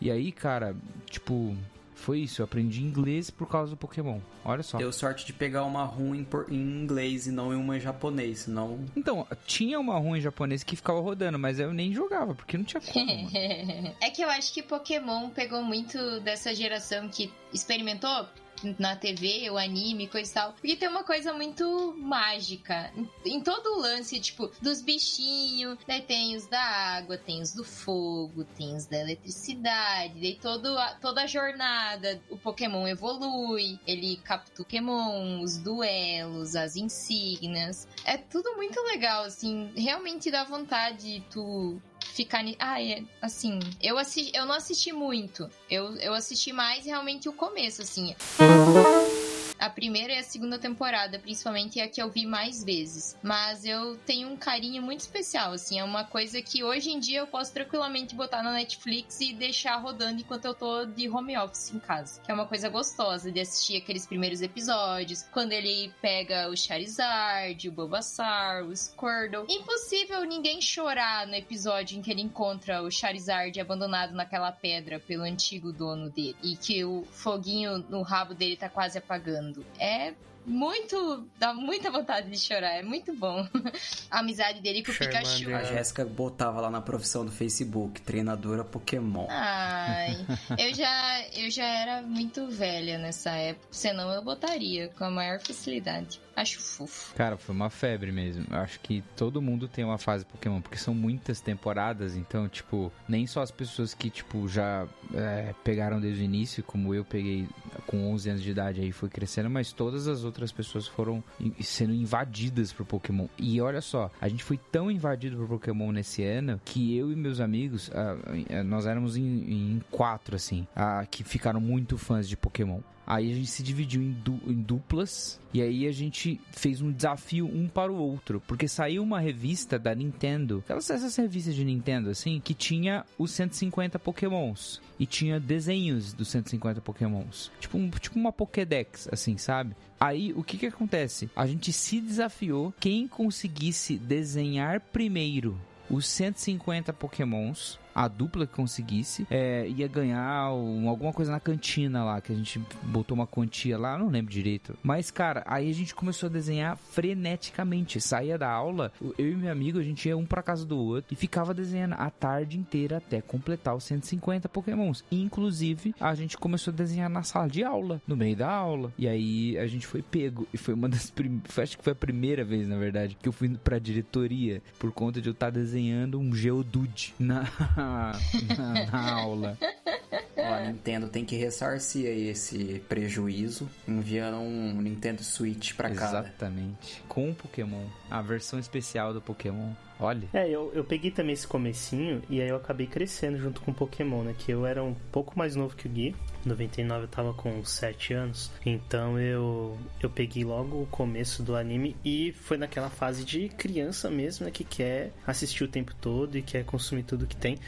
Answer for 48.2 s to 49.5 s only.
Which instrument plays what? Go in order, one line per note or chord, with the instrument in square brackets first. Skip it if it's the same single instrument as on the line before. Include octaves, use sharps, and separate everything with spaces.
[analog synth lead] D#3 [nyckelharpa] D#4
[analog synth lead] E3
D#3
E3
[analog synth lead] F#3 [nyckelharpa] A4
[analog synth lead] D#4
E4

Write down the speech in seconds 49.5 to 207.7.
A primeira e a segunda temporada, principalmente, é a que eu vi mais vezes. Mas eu tenho um carinho muito especial, assim. É uma coisa que hoje em dia eu posso tranquilamente botar na Netflix e deixar rodando enquanto eu tô de home office em casa. Que é uma coisa gostosa de assistir aqueles primeiros episódios. Quando ele pega o Charizard, o Bulbasaur, o Squirtle. Impossível ninguém chorar no episódio em que ele encontra o Charizard abandonado naquela pedra pelo antigo dono dele. E que o foguinho no rabo dele tá quase apagando. É muito. dá muita vontade de chorar. É muito bom. A amizade dele com o Charmander. Pikachu. a Jéssica botava lá na profissão do Facebook, treinadora Pokémon. Ai, eu já, eu já era muito velha nessa época, senão eu botaria com a maior facilidade. Acho fofo. Cara, foi uma febre mesmo. Eu acho que todo mundo tem uma fase Pokémon, porque são muitas temporadas, então, tipo, nem só as pessoas que, tipo, já é, pegaram desde o início, como eu peguei com 11 anos de idade aí, foi crescendo, mas todas as outras pessoas foram sendo invadidas por Pokémon. E olha só, a gente foi tão invadido por Pokémon nesse ano que eu e meus amigos, eh, nós éramos em, em quatro, assim, ah, que ficaram muito fãs de Pokémon. Aí a gente se dividiu em, du- em duplas e aí a gente fez um desafio um para o outro, porque saiu uma revista da Nintendo, aquelas essas revistas de Nintendo assim, que tinha os 150 Pokémons e tinha desenhos dos 150 Pokémons, tipo um, tipo uma Pokédex assim, sabe? Aí o que que acontece? A gente se desafiou quem conseguisse desenhar primeiro os 150 Pokémons, a dupla que conseguisse, é, ia ganhar um- alguma coisa na cantina lá, que a gente botou uma quantia lá, não lembro direito. Mas, cara, aí a gente começou a desenhar freneticamente. Saía da aula, eu e meu amigo, a gente ia um pra casa do outro e ficava desenhando a tarde inteira até completar os 150 Pokémons. Inclusive, a gente começou a desenhar na sala de aula, no meio da aula. E aí a gente foi pego. E foi uma das primeiras. Acho que foi a primeira vez, na verdade, que eu fui pra diretoria por conta de eu estar desenhando um Geodude na, na, na aula. Ó, a Nintendo tem que ressarcir aí esse prejuízo enviando um Nintendo Switch pra cada. Exatamente. Com o Pokémon. A versão especial do Pokémon. Olha. É, eu, eu peguei também esse comecinho e aí eu acabei crescendo junto com o Pokémon, né? Que eu era um pouco mais novo que o Gui. Em 99 eu tava com 7 anos. Então eu, eu peguei logo o começo do anime e foi naquela fase de criança mesmo, né? Que quer assistir o tempo todo e quer consumir tudo que tem.